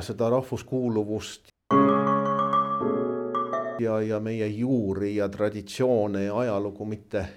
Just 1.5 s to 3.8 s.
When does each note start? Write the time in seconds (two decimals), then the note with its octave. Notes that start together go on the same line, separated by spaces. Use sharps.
1.71 C#3 G#3 C#4 G#4 C#6
1.89 D6
2.07 C#6
2.25 C#6
2.39 D6
2.53 D6
2.80 B2 A3 C#4 G#4
3.35 D6
3.53 E5